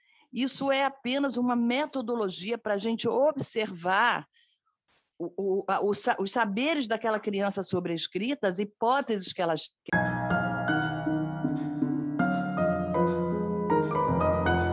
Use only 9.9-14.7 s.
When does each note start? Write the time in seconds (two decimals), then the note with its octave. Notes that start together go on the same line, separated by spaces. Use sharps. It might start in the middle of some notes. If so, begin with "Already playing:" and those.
9.93 B1 G#5 G#6
10.30 B1 F5 F6
10.68 D#3 F#5 F#6
11.06 D#3
11.44 D3
11.82 D3
12.19 F#3 F5 F6
12.57 F2 D#5 D#6
12.94 F3 B4 B5
13.32 G#3
13.70 D#3 A#4 A#5
13.91 D6
13.95 B4 B5
14.08 F1
14.20 D#5 D#6
14.45 F2 F#5 F#6